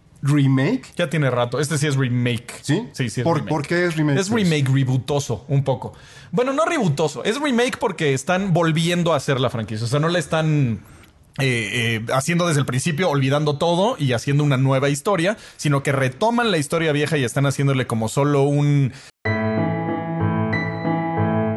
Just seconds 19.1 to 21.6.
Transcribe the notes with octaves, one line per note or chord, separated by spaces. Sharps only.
A2 B6
E3
E3
A2
E3 B6
E3
A2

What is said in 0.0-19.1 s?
remake. Ya tiene rato. Este sí es remake. ¿Sí? Sí, sí es ¿Por, remake. ¿por qué es remake? Es remake rebootoso, un poco. Bueno, no rebootoso, es remake porque están volviendo a hacer la franquicia. O sea, no la están eh, eh, haciendo desde el principio, olvidando todo y haciendo una nueva historia, sino que retoman la historia vieja y están haciéndole como solo un.